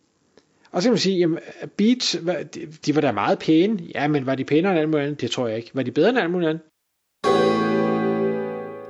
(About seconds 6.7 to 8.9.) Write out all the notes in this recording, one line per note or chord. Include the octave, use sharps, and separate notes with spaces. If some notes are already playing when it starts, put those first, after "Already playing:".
A1 B3 C#4 G4 G#4